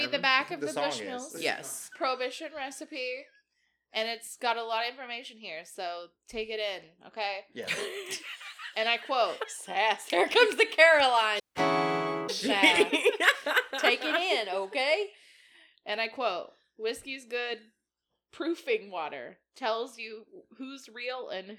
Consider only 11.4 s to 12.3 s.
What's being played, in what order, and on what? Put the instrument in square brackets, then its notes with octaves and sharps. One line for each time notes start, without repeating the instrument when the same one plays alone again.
[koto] D3 F#3 B3 [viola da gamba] E3 E4 [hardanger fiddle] C#4 C#6 [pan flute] G#4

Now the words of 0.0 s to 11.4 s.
read the back of The the, song Bushmills is. Yes. prohibition recipe, and it's got a lot of information here. So take it in, okay? Yeah. And I quote: Sass. Here comes the Caroline